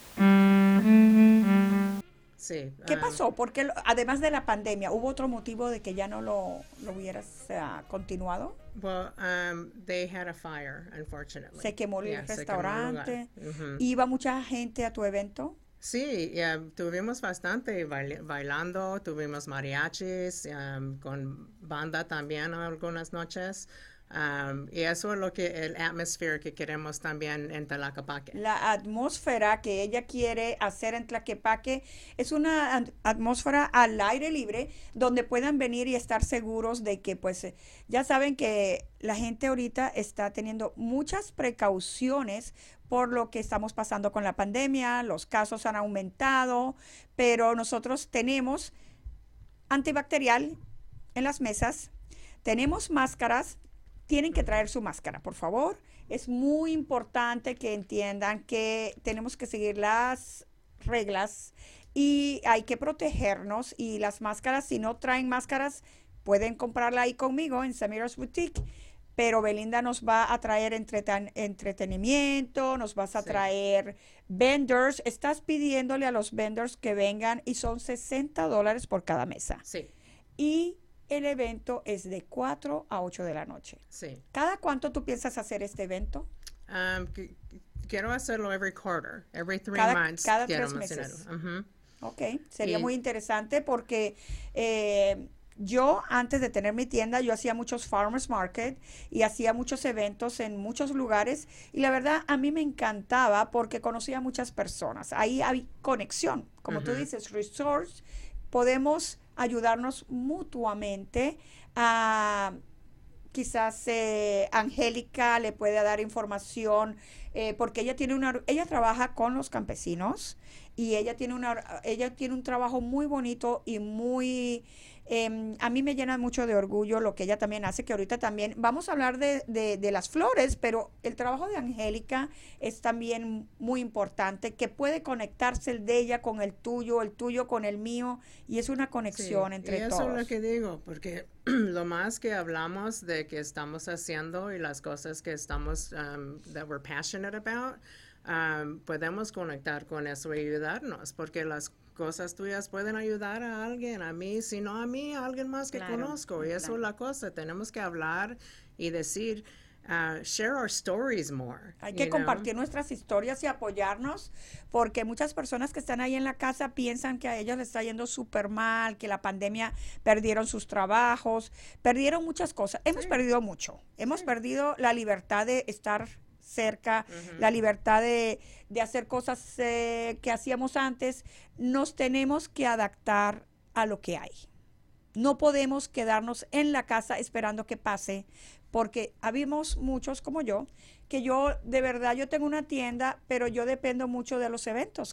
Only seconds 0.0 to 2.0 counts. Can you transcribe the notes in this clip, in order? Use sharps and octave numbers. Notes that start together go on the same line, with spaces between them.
G3
A3
A3
G3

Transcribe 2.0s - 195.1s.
sí. ¿Qué um, pasó? Porque además de la pandemia, ¿hubo otro motivo de que ya no lo, lo hubieras ah, continuado? Well, um, they had a fire, unfortunately. Se quemó el Yeah, se quemó el restaurante. Ujú. ¿Iba mucha gente a tu evento? Sí, ya, tuvimos bastante baile- bailando, tuvimos mariachis, um, con banda también algunas noches. Um, y eso es lo que el atmosphere que queremos también en Tlaquepaque. La atmósfera que ella quiere hacer en Tlaquepaque es una at- atmósfera al aire libre donde puedan venir y estar seguros de que pues eh, ya saben que la gente ahorita está teniendo muchas precauciones por lo que estamos pasando con la pandemia, los casos han aumentado, pero nosotros tenemos antibacterial en las mesas, tenemos máscaras, tienen que traer su máscara, por favor. Es muy importante que entiendan que tenemos que seguir las reglas y hay que protegernos y las máscaras, si no traen máscaras, pueden comprarla ahí conmigo en Samira's Boutique. Pero Belinda nos va a traer entreten- entretenimiento, nos vas a Sí. traer vendors. Estás pidiéndole a los vendors que vengan y son 60 dólares por cada mesa. Sí, Y el evento es de 4 a 8 de la noche. sí. ¿Cada cuánto tú piensas hacer este evento? Um, qu- quiero hacerlo every quarter, every three Cada- months. cada tres meses. Ujú. Ok, sería Y- muy interesante porque eh, yo antes de tener mi tienda, yo hacía muchos farmers market y hacía muchos eventos en muchos lugares y la verdad a mí me encantaba porque conocía a muchas personas. Ahí hay conexión, como tú dices, resource, podemos ayudarnos mutuamente quizás eh, Angélica le puede dar información eh, porque ella tiene una ella trabaja con los campesinos y ella tiene una ella tiene un trabajo muy bonito y muy em, a mí me llena mucho de orgullo lo que ella también hace que ahorita también vamos a hablar de, de- de las flores pero el trabajo de Angélica es también muy importante que puede conectarse el de ella con el tuyo el tuyo con el mío y es una conexión Sí, entre y eso todos es lo que digo, porque lo más que hablamos de que estamos haciendo y las cosas que estamos, um, that we're passionate about, um, podemos conectar con eso y ayudarnos, porque las cosas tuyas pueden ayudar a alguien, a mí, si no a mí, a alguien más que Claro, conozco. Y eso es la cosa, tenemos que hablar y decir, uh, share our stories more. Hay que know? compartir nuestras historias y apoyarnos, porque muchas personas que están ahí en la casa piensan que a ellas les está yendo súper mal, que la pandemia perdieron sus trabajos, perdieron muchas cosas. Hemos Sí. perdido mucho. Hemos perdido la libertad de estar cerca, la libertad de, de hacer cosas eh, que hacíamos antes. Nos tenemos que adaptar a lo que hay. No podemos quedarnos en la casa esperando que pase, porque habíamos muchos como yo, que yo de verdad yo tengo una tienda, pero yo dependo mucho de los eventos